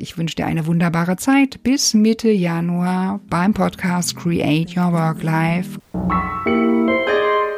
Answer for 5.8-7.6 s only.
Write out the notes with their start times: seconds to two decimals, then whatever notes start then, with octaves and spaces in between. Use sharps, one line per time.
5.94 B1 F2
6.10 C#6 E6 B6
6.46 A#3 E4 G4 C#7 F#7
6.88 C5 C6
7.07 G#4 D5 D#5 G6 A6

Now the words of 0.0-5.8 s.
Ich wünsche dir eine wunderbare Zeit bis Mitte Januar beim Podcast Create Your Work Life.